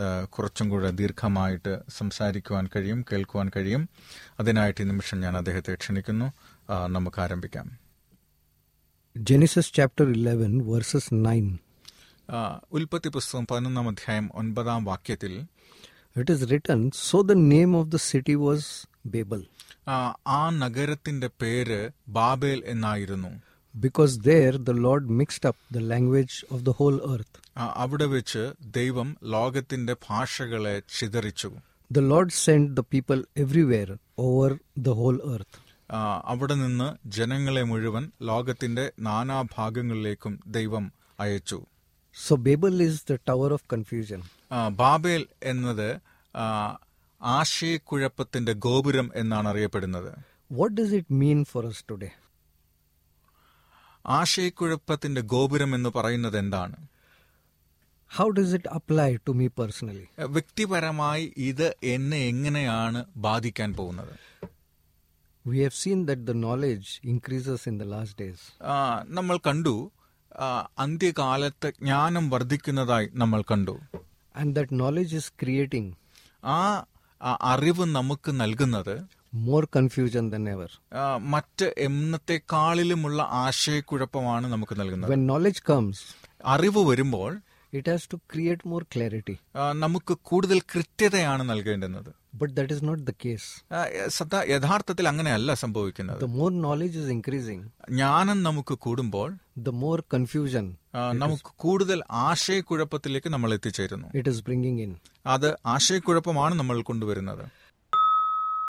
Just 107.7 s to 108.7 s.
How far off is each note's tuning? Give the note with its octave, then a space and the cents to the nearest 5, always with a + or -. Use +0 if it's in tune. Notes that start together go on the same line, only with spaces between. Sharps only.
D#6 +45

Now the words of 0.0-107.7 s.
കുറച്ചും കൂടെ ദീർഘമായിട്ട് സംസാരിക്കുവാൻ കഴിയും കേൾക്കുവാൻ കഴിയും. അതിനായിട്ട് ഈ നിമിഷം ഞാൻ അദ്ദേഹത്തെ ക്ഷണിക്കുന്നു. നമുക്ക് ആരംഭിക്കാം. Genesis chapter 11, verses 9. ആ, ഉൽപ്പത്തി പുസ്തകം പതിനൊന്നാം അധ്യായം ഒൻപതാം വാക്യത്തിൽ It is written, So the name of the city was Babel, ആ, ആ നഗരത്തിന്റെ പേര് ബാബേൽ എന്നായിരുന്നു because there the Lord mixed up the language of the whole earth. ആ, അവിടെ വെച്ച് ദൈവം ലോകത്തിന്റെ ഭാഷകളെ ചിതറിച്ചു The Lord sent the people everywhere over the whole earth. ആ, അവിടെ നിന്ന് ജനങ്ങളെ മുഴുവൻ ലോകത്തിന്റെ നാനാഭാഗങ്ങളിലേക്കും ദൈവം അയച്ചു So Babel is the tower of confusion. ആ, ബാബേൽ എന്നത് ആ, ആശയക്കുഴപ്പത്തിന്റെ ഗോപുരം എന്നാണ് അറിയപ്പെടുന്നത് What does it mean for us today? ആശയക്കുഴപ്പത്തിന്റെ ഗോപുരം എന്ന് പറയുന്നത് എന്താണ് How does it apply to me personally? വ്യക്തിപരമായി ഇത് എന്നെ എങ്ങനെയാണ് ബാധിക്കാൻ പോകുന്നത് We have seen that the knowledge increases in the last days. ആ, നമ്മൾ കണ്ടു ആ, അന്ത്യകാലത്ത് ജ്ഞാനം വർദ്ധിക്കുന്നതായി നമ്മൾ കണ്ടു. And that knowledge is creating ആ അറിവ് നമുക്ക് നൽകുന്നത് മോർ കൺഫ്യൂഷൻ than ever. ആ, മറ്റ് എന്നത്തെക്കാളിലുമുള്ള ആശയക്കുഴപ്പമാണ് നമുക്ക് നൽകുന്നത്. വെൻ നോളജ് കംസ് അറിവ് വരുമ്പോൾ it has to create more clarity നമുക്ക് കൂടുതൽ കൃത്യതയാണ് നൽകേണ്ടുന്നത്. But that is not the case സത്ത സദാ യഥാർത്ഥത്തിൽ അങ്ങനെയല്ല സംഭവിക്കുന്നത്. The more knowledge is increasing, ജ്ഞാനം നമുക്ക് കൂടുമ്പോൾ ദ മോർ കൺഫ്യൂഷൻ നമുക്ക് കൂടുതൽ ആശയക്കുഴപ്പത്തിലേക്ക് നമ്മൾ എത്തിച്ചേരുന്നു. ഇറ്റ് is bringing ഇൻ അത് ആശയക്കുഴപ്പമാണ് നമ്മൾ കൊണ്ടുവരുന്നത്.